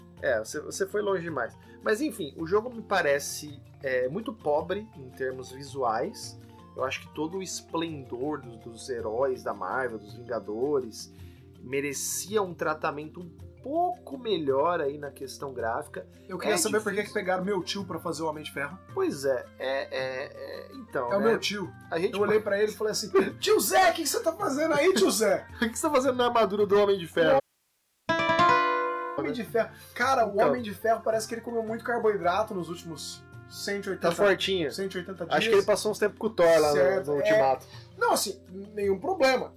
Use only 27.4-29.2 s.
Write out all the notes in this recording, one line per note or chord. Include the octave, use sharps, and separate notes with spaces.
E4
D5
E4
F4
B4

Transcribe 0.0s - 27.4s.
É, você, você foi longe demais. Mas enfim, o jogo me parece é, muito pobre em termos visuais. Eu acho que todo o esplendor dos, dos heróis da Marvel, dos Vingadores, merecia um tratamento um pouco melhor aí na questão gráfica. Eu queria É saber por que difícil. que pegaram meu tio pra fazer o Homem de Ferro. Pois é, é, é, é então. É o né, meu tio. A gente Eu olhei pra ele e falei assim: Tio Zé, o que, que você tá fazendo aí, tio Zé? o que você tá fazendo na armadura do Homem de O Ferro?